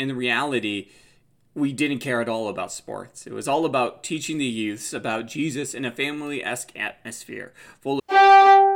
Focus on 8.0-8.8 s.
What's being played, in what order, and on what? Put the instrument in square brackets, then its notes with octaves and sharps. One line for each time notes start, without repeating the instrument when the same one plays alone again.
[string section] G4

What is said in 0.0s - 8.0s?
in reality, we didn't care at all about sports. It was all about teaching the youths about Jesus in a family esque atmosphere, full